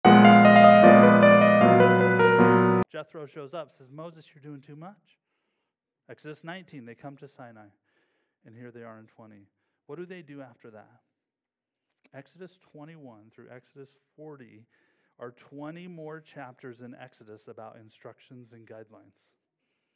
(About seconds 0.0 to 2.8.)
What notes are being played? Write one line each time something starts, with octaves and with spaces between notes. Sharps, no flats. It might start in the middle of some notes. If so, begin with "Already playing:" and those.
A#2 F3 G#3 B3 F#5
F5
D#5
F5
D#5
A#2 F3 G#3 B3 D5
B4
D5
D#5
A#2 F#3 B3 F5
B4
B4
A#4
A#2 F#3 B3